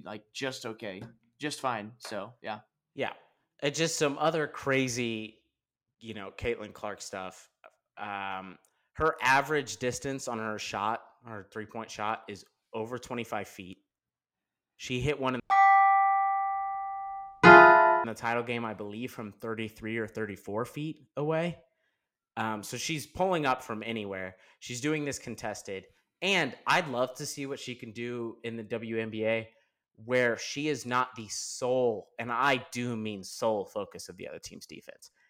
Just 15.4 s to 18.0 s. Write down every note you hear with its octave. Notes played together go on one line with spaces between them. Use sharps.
G5 D6 B6
F4 G#4 B4 E5 A5 B5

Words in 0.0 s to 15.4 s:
like just okay, just fine. So yeah. Yeah. It's just some other crazy, you know, Caitlin Clark stuff. Um, her average distance on her shot, her three point shot, is over 25 feet. She hit one in